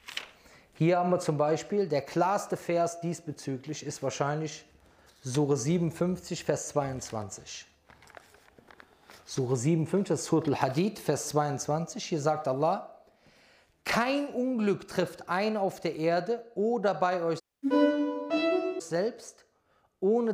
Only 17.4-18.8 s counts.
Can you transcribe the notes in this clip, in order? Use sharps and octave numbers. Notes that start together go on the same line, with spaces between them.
C#4
D4 B4
D#4 E5
E4
F#4